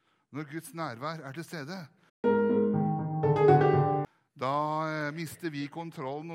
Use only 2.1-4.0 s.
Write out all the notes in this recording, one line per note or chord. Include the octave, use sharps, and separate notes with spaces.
G#2 A#4
G#2
D#3
D#3
D3 A4
G#4
D3 F#4
G4
D3